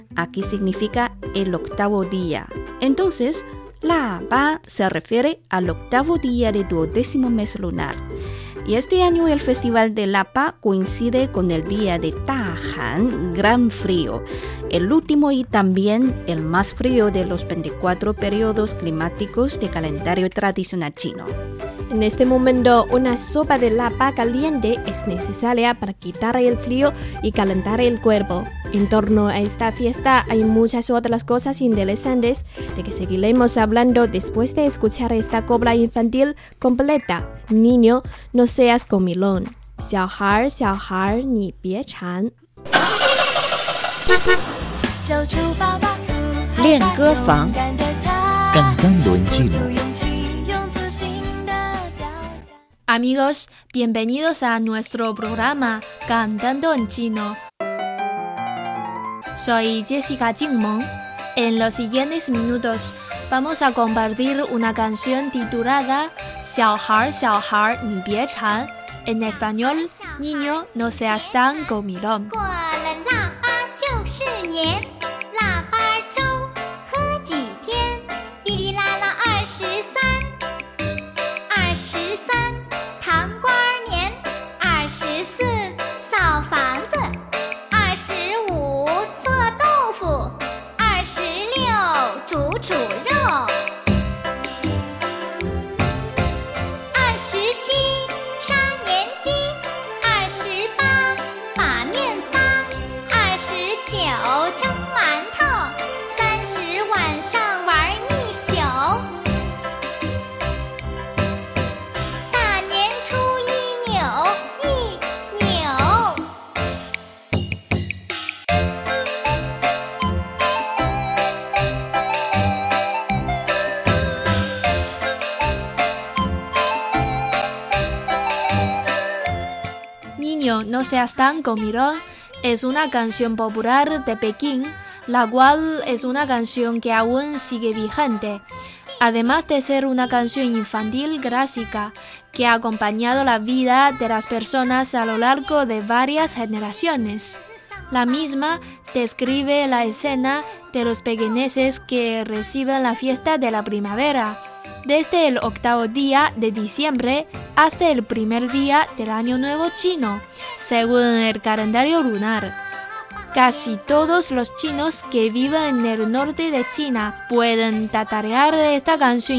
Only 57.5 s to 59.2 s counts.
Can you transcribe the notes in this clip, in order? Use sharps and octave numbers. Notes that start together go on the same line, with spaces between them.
G3 E5
G3 F#5
G#3 G5
F3
A#2 G5
F#5
F3 F5
G5
A2 G#5
A#5
A2 B5
C6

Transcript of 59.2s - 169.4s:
Soy Jessica Jingmong. En los siguientes minutos vamos a compartir una canción titulada Xiao Har Xiao Har Ni Bie Chan. En español, Niño, no seas tan comilón. Seas tan comilón es una canción popular de Pekín, la cual es una canción que aún sigue vigente. Además de ser una canción infantil clásica que ha acompañado la vida de las personas a lo largo de varias generaciones. La misma describe la escena de los pequeñeces que reciben la fiesta de la primavera, desde el octavo día de diciembre hasta el primer día del año nuevo chino, según el calendario lunar. Casi todos los chinos que viven en el norte de China pueden tatarear esta canción